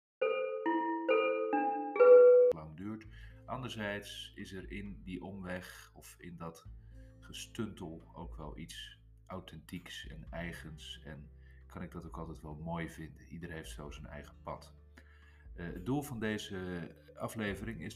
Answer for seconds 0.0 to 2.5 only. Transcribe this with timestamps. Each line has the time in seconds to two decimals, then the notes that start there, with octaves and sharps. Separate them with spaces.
0.22 A4 C5
0.66 E4
1.09 A4 C5
1.53 D4
1.96 G#4 B4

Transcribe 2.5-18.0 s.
lang duurt. Anderzijds is er in die omweg of in dat gestuntel ook wel iets authentieks en eigens en kan ik dat ook altijd wel mooi vinden. Iedereen heeft zo zijn eigen pad. Uh, het doel van deze aflevering is